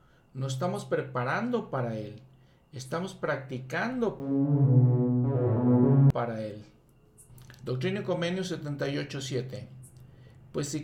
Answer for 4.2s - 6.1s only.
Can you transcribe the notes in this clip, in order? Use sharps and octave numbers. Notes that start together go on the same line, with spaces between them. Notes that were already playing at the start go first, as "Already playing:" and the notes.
Already playing: C#3
D3
C#3
B2
C#3
B2
A2
B2
C#3